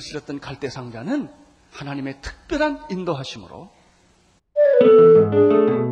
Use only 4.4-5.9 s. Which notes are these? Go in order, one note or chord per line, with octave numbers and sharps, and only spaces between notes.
D5
C#5
B4
B3 A4
E3
G#2
D4 G#4
A3
B2